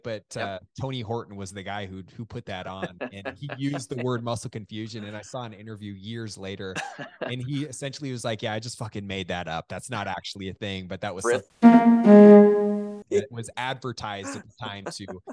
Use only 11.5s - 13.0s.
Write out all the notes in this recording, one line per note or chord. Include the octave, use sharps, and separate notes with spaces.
A#3
G#3